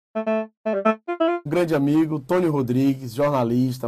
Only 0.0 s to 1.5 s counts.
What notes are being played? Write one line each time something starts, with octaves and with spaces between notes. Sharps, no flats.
A3
A3
A3
G3
A3
F4
E4
F4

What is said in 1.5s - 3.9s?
grande amigo, Tony Rodrigues, jornalista,